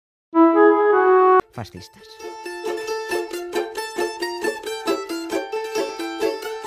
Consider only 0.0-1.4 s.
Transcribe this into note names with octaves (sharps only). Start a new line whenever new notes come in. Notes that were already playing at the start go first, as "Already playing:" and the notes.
E4
G#4
G#4
F#4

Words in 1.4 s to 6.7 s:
fascistas.